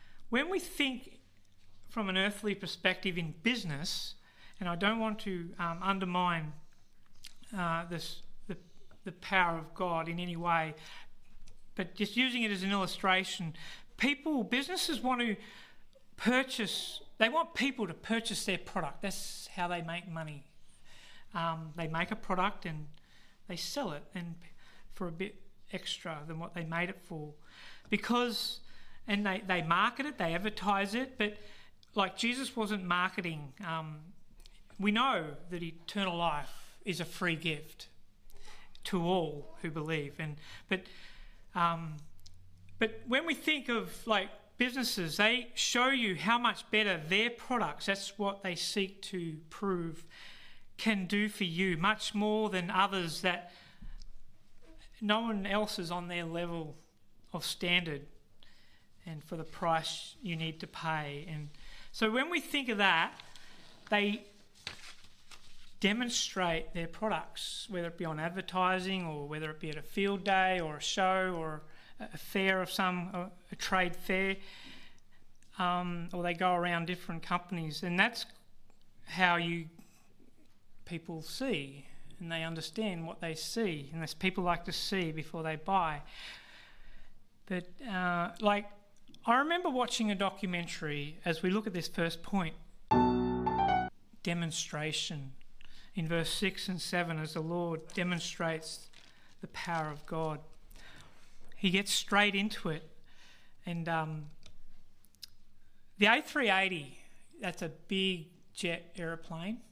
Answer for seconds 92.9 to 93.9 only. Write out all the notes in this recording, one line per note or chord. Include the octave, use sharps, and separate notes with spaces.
B1 B2 F#3 A5
A5
G5
F#5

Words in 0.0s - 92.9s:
when we think from an earthly perspective in business, and I don't want to um, undermine uh, this, the, power of God in any way, but just using it as an illustration, people, businesses want to purchase, they want people to purchase their product. That's how they make money. Um, they make a product and they sell it and for a bit extra than what they made it for. Because, and they, they market it, they advertise it, but like Jesus wasn't marketing. Um, we know that eternal life is a free gift to all who believe. And but um, but when we think of like businesses, they show you how much better their products, that's what they seek to prove, can do for you, much more than others that no one else is on their level of standard and for the price you need to pay. And so when we think of that, they demonstrate their products, whether it be on advertising or whether it be at a field day or a show or a fair of some, a trade fair, um, or they go around different companies, and that's how you people see and they understand what they see, and as people like to see before they buy. But uh, like, I remember watching a documentary as we look at this first point,